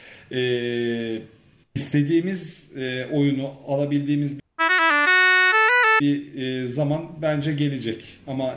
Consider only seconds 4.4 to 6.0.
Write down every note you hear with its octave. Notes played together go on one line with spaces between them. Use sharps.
E4
F#4
E4
D4
F#4
A4
B4
A4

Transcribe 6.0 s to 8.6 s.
bir e, zaman bence gelecek. Ama